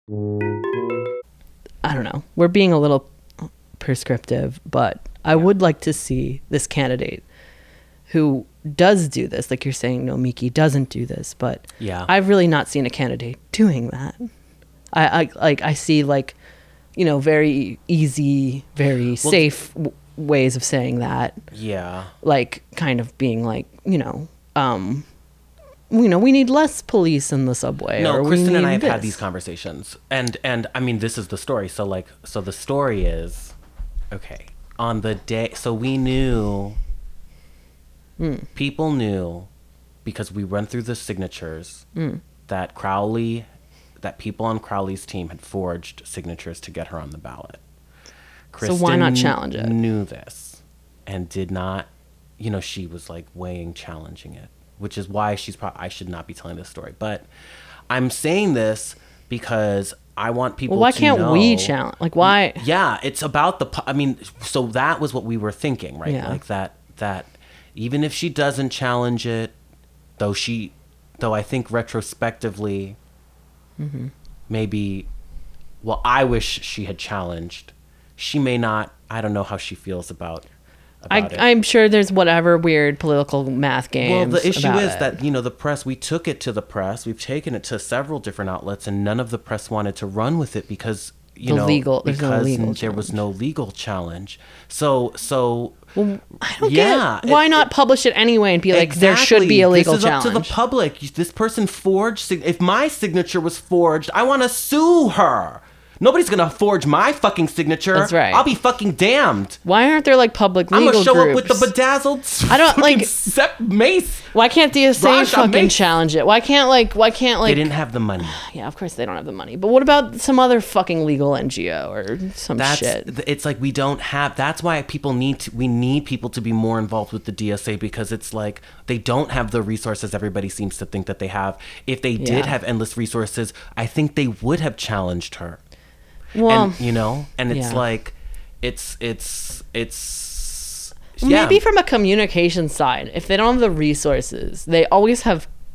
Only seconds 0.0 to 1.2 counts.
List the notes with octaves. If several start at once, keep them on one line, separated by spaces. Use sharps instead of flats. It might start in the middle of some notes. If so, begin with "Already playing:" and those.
G#2
F4
G4
A#2 F#4
B4
B4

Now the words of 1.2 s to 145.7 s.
i don't know we're being a little prescriptive but i would like to see this candidate who does do this like you're saying no miki doesn't do this but Yeah. i've really not seen a candidate doing that i, I like i see like you know very easy very safe w- ways of saying that Yeah. like kind of being like you know um you know we need less police in the subway No, Kristen and I have had these conversations, and and I mean this is the story. So like, so the story is, okay, on the day, so we knew, Hmm. people knew, because we went through the signatures Hmm. that Crowley, that people on Crowley's team had forged signatures to get her on the ballot. So why not challenge it? Knew this, and did not. You know, she was like weighing challenging it, which is why she's probably. I should not be telling this story, but I'm saying this because I want people. well why can't we challenge like why yeah it's about the i mean so that was what we were thinking right Yeah. like that that even if she doesn't challenge it though she though i think retrospectively Mm-hmm. maybe well i wish she had challenged she may not i don't know how she feels about I, about it. i'm sure there's whatever weird political math game. Well, the issue is it. that you know the press. We took it to the press. We've taken it to several different outlets, and none of the press wanted to run with it because you The know legal- there's no because legal there was no legal challenge. So so I don't yeah, get why it- not publish it anyway and be like there should be a legal this is challenge up to the public. This person forged. If my signature was forged, I want to sue her. Nobody's gonna forge my fucking signature. That's right. I'll be fucking damned. why aren't there like public legal I'm gonna show groups? up with the bedazzled. I don't, like- sep- mace. why can't DSA Raja fucking Mace. challenge it? Why can't like why can't like They didn't have the money. yeah, of course they don't have the money. But what about some other fucking legal NGO or some That's shit? it's like we don't have. That's why people need to. We need people to be more involved with the DSA because it's like they don't have the resources everybody seems to think that they have. If they Yeah. did have endless resources, I think they would have challenged her. Well, and you know, and it's yeah. like, it's it's it's. yeah. maybe from a communication side, if they don't have the resources, they always have